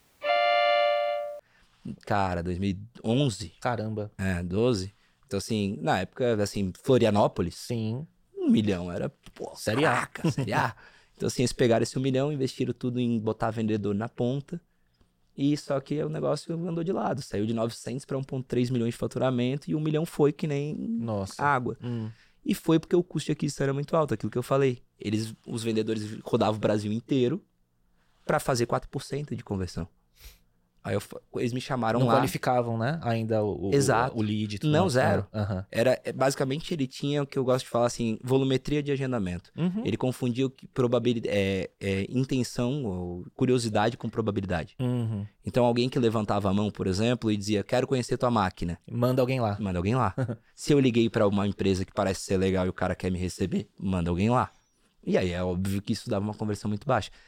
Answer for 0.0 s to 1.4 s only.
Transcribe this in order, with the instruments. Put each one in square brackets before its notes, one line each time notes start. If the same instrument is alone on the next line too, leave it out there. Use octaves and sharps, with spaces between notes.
[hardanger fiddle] D5 F5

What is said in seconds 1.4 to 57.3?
Cara, 2011. Caramba. É, 12. Então, assim, na época, assim, Florianópolis. Sim. Um milhão era, pô, série A. série A. Então, assim, eles pegaram esse um milhão, investiram tudo em botar vendedor na ponta. E só que o negócio andou de lado. Saiu de 900 para 1,3 milhões de faturamento e um milhão foi que nem Nossa. água. Hum. E foi porque o custo de aquisição era muito alto, aquilo que eu falei. Eles, os vendedores rodavam o Brasil inteiro para fazer 4% de conversão. Aí eu, eles me chamaram não lá. Não qualificavam, né? Ainda o, Exato. o, o lead. Tudo não, zero. Uhum. Era, é, basicamente, ele tinha o que eu gosto de falar assim, volumetria de agendamento. Uhum. Ele confundia probabilidade, é, é, intenção ou curiosidade com probabilidade. Uhum. Então, alguém que levantava a mão, por exemplo, e dizia, quero conhecer tua máquina. Manda alguém lá. Manda alguém lá. Se eu liguei para uma empresa que parece ser legal e o cara quer me receber, manda alguém lá. E aí é óbvio que isso dava uma conversão muito baixa.